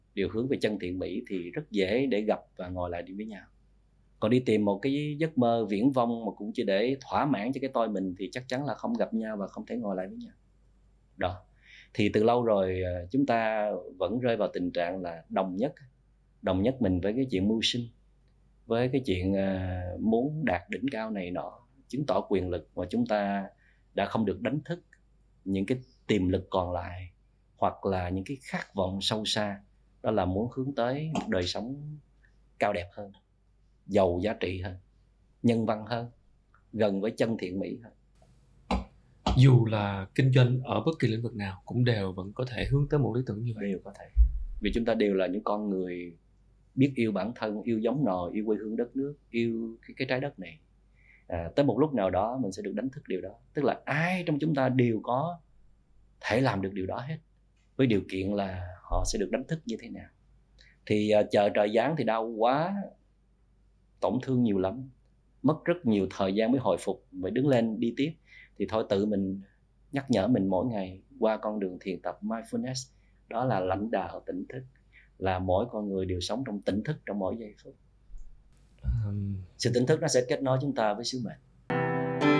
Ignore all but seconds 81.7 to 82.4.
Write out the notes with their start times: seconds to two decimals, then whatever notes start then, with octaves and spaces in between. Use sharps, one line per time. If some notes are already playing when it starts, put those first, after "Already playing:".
Already playing: E2 C3 E3 B3
82.21 D3 G3 D4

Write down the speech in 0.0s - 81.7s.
điều hướng về chân thiện mỹ thì rất dễ để gặp và ngồi lại đi với nhau còn đi tìm một cái giấc mơ viễn vông mà cũng chỉ để thỏa mãn cho cái tôi mình thì chắc chắn là không gặp nhau và không thể ngồi lại với nhau. Đó. Thì từ lâu rồi ờ, chúng ta vẫn rơi vào tình trạng là đồng nhất đồng nhất mình với cái chuyện mưu sinh, với cái chuyện ờ, muốn đạt đỉnh cao này nọ, chứng tỏ quyền lực mà chúng ta đã không được đánh thức những cái tiềm lực còn lại hoặc là những cái khát vọng sâu xa, đó là muốn hướng tới một đời sống cao đẹp hơn giàu giá trị hơn nhân văn hơn gần với chân thiện mỹ hơn. Dù là kinh doanh ở bất kỳ lĩnh vực nào cũng đều vẫn có thể hướng tới một lý tưởng như vậy. Đều có thể. Vì chúng ta đều là những con người biết yêu bản thân yêu giống nòi yêu quê hương đất nước yêu cái, cái trái đất này. À, tới một lúc nào đó mình sẽ được đánh thức điều đó. Tức là ai trong chúng ta đều có thể làm được điều đó hết với điều kiện là họ sẽ được đánh thức như thế nào. Thì à, chờ trời giáng thì đau quá tổn thương nhiều lắm. Mất rất nhiều thời gian mới hồi phục mới đứng lên đi tiếp. Thì thôi tự mình nhắc nhở mình mỗi ngày qua con đường thiền tập mindfulness. Đó là lãnh đạo tỉnh thức là mỗi con người đều sống trong tỉnh thức trong mỗi giây phút. Um... sự tỉnh thức nó sẽ kết nối chúng ta với sứ mệnh.